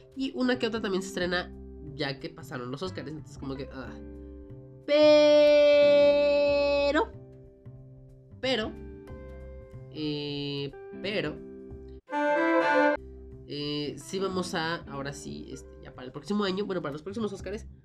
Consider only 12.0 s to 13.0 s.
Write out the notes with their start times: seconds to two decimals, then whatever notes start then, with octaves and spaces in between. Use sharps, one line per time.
12.12 D4 C5
12.36 E4
12.61 D4